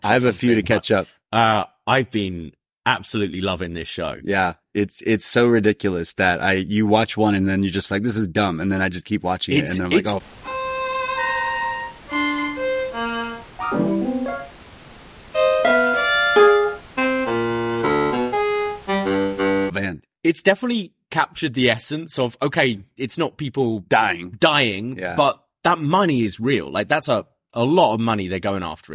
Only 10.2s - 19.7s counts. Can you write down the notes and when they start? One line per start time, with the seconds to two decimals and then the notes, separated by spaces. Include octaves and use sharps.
10.45 C5
11.17 A#5
12.10 D4 C6
12.56 C5
12.93 A#3
13.59 F#5 A#5 D6 D#6 F6
13.72 D3 E3 G3 A#3 C#4 G4
13.85 G3 E4
14.01 B3 C4
14.26 C#5 F5
15.35 C5 D#5
15.65 B3 E5 F5
15.95 D5
16.36 G#4
16.97 C4
17.26 A#2
17.83 D2
18.12 B2
18.33 G#4
18.88 G3
19.05 G2
19.38 G2